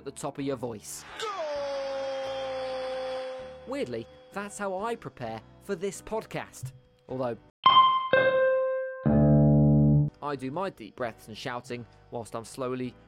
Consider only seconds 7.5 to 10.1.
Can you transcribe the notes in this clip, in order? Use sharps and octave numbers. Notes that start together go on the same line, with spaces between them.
C6
C5
D2